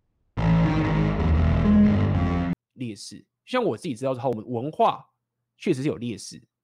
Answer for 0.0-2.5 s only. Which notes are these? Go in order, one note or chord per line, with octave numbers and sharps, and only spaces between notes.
A1
D#3
G#1
D#2
E1
G#3
G1
F2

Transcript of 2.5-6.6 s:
劣势。像我自己知道之后，我们文化确实是有劣势。